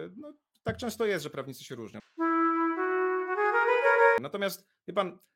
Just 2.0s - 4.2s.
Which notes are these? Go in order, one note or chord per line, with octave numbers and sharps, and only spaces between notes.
E4
F#4
F#4
G#4
A#4
B4
A#4 C#5
A#4 C#5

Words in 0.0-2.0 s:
No, tak często jest, że prawnicy się różnią.